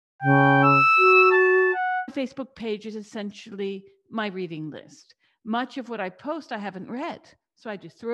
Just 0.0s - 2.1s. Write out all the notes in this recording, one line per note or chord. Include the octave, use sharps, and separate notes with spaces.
C#3 G5
E6
F#4
A5
F#5